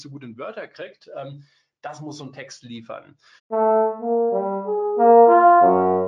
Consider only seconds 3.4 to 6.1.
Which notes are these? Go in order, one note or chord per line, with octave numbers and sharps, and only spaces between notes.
A3
A#3
G3
G#4
A#3
F4
F#2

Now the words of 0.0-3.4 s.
so gut in Wörter kriegt. Ähm, das muss so ein Text liefern.